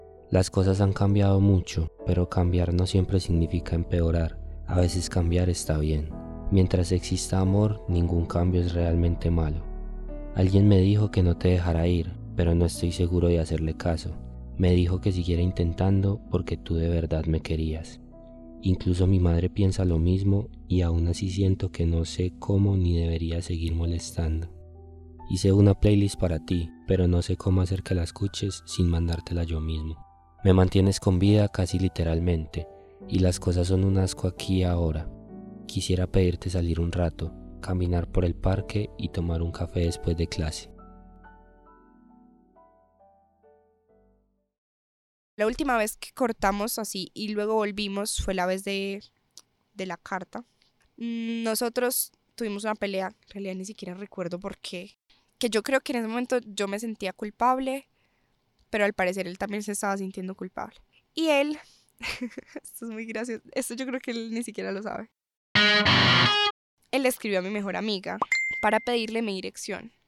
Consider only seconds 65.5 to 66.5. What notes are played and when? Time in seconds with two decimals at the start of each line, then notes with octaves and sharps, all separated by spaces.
65.56 G#3
65.86 G2 B2
66.07 B2 F3
66.26 G#4